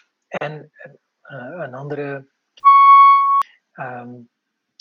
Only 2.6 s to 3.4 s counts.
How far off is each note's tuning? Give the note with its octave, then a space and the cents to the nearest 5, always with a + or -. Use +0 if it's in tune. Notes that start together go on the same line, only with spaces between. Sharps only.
C#6 +0